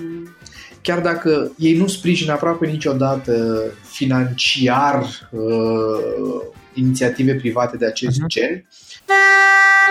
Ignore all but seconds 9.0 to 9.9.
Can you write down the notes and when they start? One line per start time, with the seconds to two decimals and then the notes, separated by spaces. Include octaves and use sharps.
9.09 G4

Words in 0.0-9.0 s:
chiar dacă ei nu sprijină aproape niciodată financiar uh, inițiative private de acest uh-huh. gen,